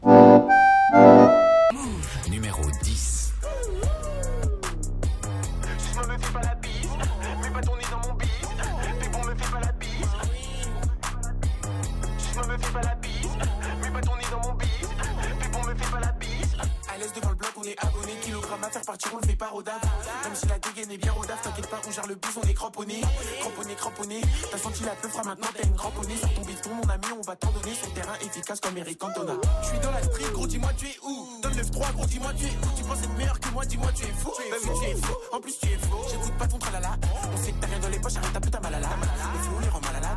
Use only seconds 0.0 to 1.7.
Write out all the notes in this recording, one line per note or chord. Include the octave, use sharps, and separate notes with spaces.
A#2 G3 B3 D4
G5
A#2 G3 B3 D4 F5
E5
D#5
E5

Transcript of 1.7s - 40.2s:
Numéro 10. Je me fais pas la bise, mets pas ton nez dans mon bise. T'es bon, me fais pas la bise. Je me fais pas la bise, mets pas ton nez dans mon bise. T'es bon, me fais pas la bise. À l'aise devant le bloc, on est abonné. Kilogramme à faire partir, on le fait pas rodave. Même si la dégaine est bien rodave, t'inquiète pas, on gère le bus, on est cramponné. Cramponné, cramponné. T'as senti la peufra, maintenant t'as une cramponnée. Sur ton bifton, mon ami, on va t'en donner sur terrain efficace comme Eric Cantona. Je suis dans la street, gros, dis-moi tu es où? Donne le 3 gros, dis-moi tu es où? Tu penses être meilleur que moi, dis-moi tu es fou. Bah oui, tu es fou. En plus, tu es faux. J'écoute pas ton tralala. On sait que t'as rien dans les poches, arrête ta putain mal à la. Le